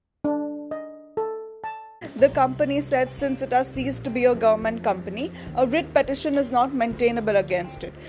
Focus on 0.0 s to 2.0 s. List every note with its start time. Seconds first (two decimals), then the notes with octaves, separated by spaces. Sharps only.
0.25 D4
0.71 D#5
1.17 A4
1.64 A5